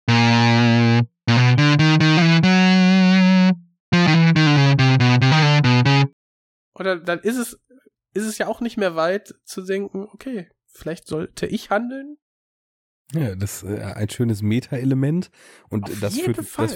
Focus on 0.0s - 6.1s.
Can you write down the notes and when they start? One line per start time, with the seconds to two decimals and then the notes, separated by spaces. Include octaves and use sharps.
0.08 A#2
1.28 A#2
1.36 B2
1.58 D3
1.79 D#3
2.00 D#3
2.17 F3
2.22 E3
2.43 F#3
3.93 F3
4.07 D#3
4.14 E3
4.36 D#3
4.47 D3
4.56 C#3
4.79 C3
5.00 B2
5.21 C3
5.32 D#3
5.42 D3
5.64 B2
5.85 C#3